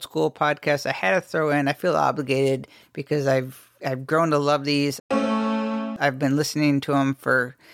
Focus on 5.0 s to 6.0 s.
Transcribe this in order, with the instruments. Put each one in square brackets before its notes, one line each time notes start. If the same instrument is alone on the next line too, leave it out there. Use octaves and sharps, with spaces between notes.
[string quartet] A3 [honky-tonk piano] C#4